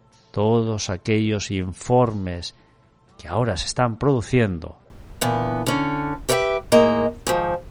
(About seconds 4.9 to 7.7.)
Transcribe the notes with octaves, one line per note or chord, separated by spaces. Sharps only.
A#2 D3 E3 B3
D3 C#4
G4 A#4 B4 D5 E5 G5
A2 D#3 G#3 A#3 D#5 A#5
G#2 D#3 F3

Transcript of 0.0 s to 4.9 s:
todos aquellos informes que ahora se están produciendo